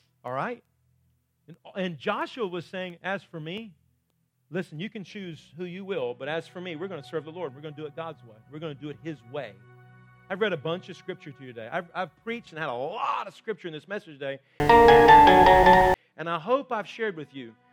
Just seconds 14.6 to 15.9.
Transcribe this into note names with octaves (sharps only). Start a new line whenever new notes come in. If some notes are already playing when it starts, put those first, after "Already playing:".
Already playing: D3
A#3 A#5
D3 G#5
D3 A5
F#3 G#5
F#3 A#5
F#3 A5
A#5